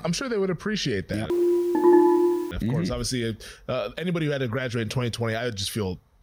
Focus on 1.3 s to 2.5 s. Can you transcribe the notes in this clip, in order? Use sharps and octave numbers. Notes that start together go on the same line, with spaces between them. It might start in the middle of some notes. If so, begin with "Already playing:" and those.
Already playing: F4
D#4
F4
D#4